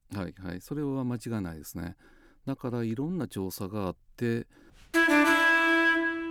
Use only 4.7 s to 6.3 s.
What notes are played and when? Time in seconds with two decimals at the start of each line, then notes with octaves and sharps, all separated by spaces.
4.94 E4
5.09 D4
5.25 E4